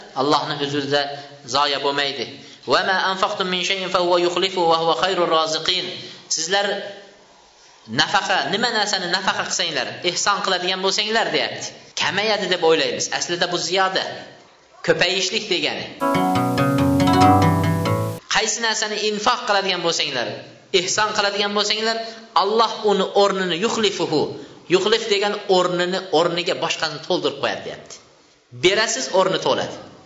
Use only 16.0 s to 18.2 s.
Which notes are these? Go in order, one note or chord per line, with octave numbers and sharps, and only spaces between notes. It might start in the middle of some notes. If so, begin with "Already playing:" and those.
Already playing: B3 C#4 E4
F#3
B2
C#3
F#2
F#3
E4
F#4
G2 E4 G4
E3
E3
A2